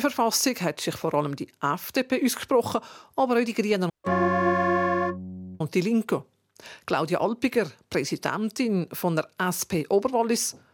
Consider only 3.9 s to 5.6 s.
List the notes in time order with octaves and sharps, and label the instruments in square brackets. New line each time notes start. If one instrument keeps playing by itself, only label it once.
[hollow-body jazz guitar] F#2 [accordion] F4 [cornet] C#5